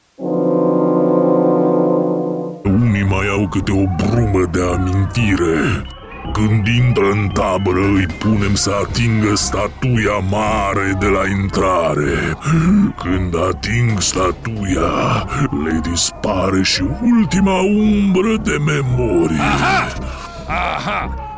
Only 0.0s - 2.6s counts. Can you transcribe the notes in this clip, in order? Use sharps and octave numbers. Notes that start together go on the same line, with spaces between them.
D3 F3 F#3 C4 D#4 B4